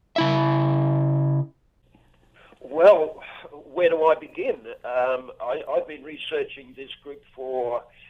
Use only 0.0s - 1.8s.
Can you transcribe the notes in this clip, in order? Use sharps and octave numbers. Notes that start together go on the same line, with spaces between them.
C#3 E4 E5